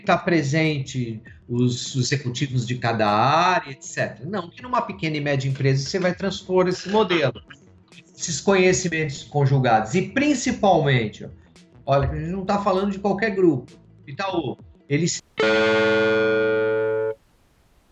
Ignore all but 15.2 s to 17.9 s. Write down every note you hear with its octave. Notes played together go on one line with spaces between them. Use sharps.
A4 C#5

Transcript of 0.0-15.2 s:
está presente os executivos de cada área, etc. Não que numa pequena e média empresa você vai transpor esse modelo, esses conhecimentos conjugados. E principalmente, olha, a gente não está falando de qualquer grupo. Itaú, eles